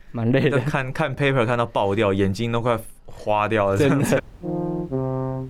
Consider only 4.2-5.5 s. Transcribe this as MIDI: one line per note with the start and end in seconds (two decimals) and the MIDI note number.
4.42 4.82 51
4.42 4.82 53
4.90 5.42 48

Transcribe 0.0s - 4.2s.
蛮累的。看看 paper 看到爆掉，眼睛都快花掉了，真的，